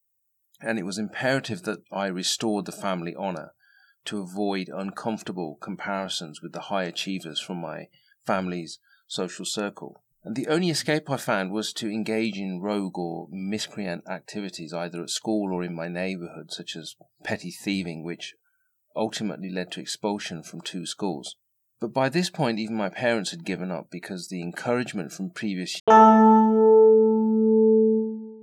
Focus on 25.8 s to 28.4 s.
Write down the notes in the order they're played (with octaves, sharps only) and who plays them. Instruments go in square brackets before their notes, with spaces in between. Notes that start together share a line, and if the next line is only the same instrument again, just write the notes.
[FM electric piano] A3 A4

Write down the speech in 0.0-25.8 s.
And it was imperative that I restored the family honour to avoid uncomfortable comparisons with the high achievers from my family's social circle. The only escape I found was to engage in rogue or miscreant activities either at school or in my neighbourhood, such as petty thieving, which ultimately led to expulsion from two schools. But by this point, even my parents had given up because the encouragement from previous